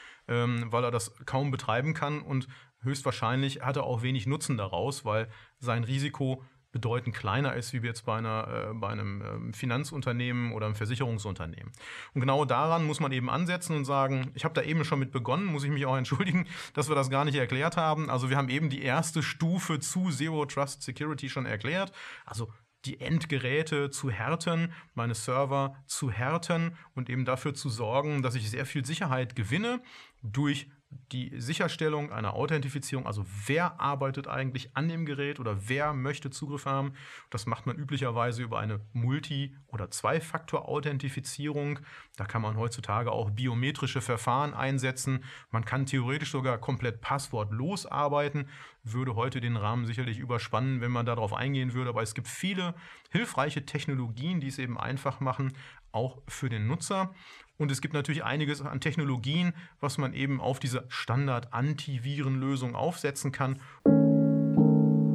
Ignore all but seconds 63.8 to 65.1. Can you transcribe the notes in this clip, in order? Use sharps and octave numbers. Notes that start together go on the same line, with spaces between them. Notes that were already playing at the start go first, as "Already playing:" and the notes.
D#3 A3 C#4
D#3 A3 C#4